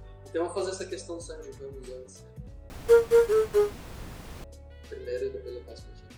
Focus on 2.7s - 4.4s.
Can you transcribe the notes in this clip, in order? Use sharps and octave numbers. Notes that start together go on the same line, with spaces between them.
A#4
A#4
G#4
A4
G#4